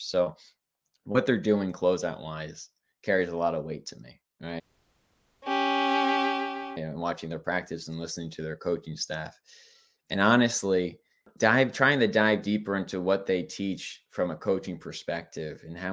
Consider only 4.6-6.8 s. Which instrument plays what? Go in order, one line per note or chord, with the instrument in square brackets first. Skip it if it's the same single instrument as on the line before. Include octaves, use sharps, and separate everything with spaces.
[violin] C#4 G4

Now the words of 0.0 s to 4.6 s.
So, what they're doing closeout wise carries a lot of weight to me, right?